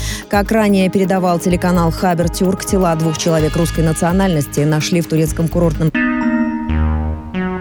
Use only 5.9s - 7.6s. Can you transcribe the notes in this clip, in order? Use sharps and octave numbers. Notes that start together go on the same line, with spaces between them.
B3 D#4 A6 E7
A#3 A#5
D#2
F#3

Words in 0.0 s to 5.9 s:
Как ранее передавал телеканал Хабер Тюрк, тела двух человек русской национальности нашли в турецком курортном